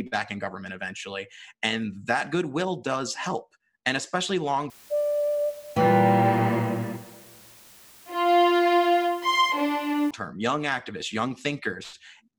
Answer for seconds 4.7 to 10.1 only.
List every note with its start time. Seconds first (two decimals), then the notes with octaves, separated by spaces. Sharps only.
4.91 D5
5.76 A#2 E3 G3 G5
8.13 F4
9.24 C6
9.57 D4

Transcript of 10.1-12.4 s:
term, young activists, young thinkers,